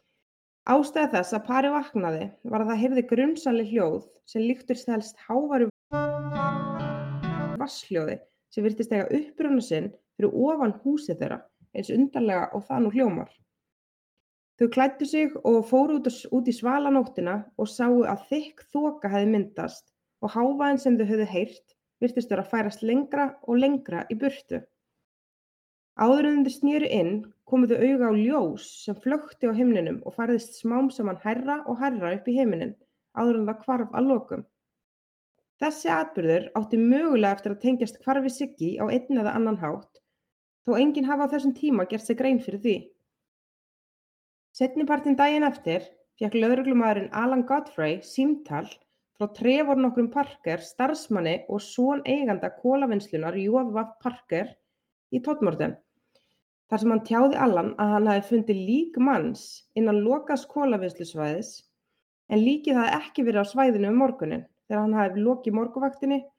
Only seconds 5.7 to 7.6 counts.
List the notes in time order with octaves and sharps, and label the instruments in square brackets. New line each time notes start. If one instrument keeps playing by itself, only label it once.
[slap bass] C#3 [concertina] D4
[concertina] D4
[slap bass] E3 A3 [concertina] C#4
[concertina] E4
[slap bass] C#3 [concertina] D4
[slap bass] E3 A3 [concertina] F#4
[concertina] E4
D4